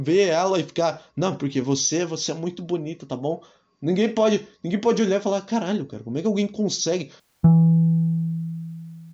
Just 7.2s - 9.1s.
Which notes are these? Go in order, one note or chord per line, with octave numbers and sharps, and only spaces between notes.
E3